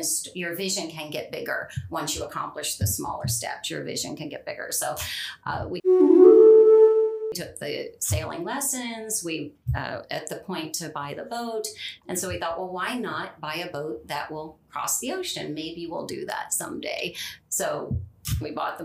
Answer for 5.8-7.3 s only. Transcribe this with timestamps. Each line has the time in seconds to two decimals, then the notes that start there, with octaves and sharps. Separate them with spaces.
5.85 F#4
6.01 D4
6.09 E4
6.16 F#4
6.24 A4
6.65 A4